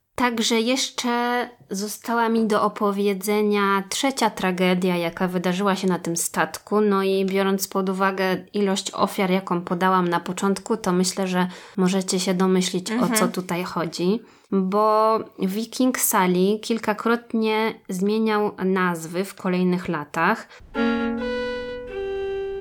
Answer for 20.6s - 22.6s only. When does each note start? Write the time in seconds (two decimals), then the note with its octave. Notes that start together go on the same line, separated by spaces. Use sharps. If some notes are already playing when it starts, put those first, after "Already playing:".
20.75 A#3 C#4
21.19 B4
21.88 G4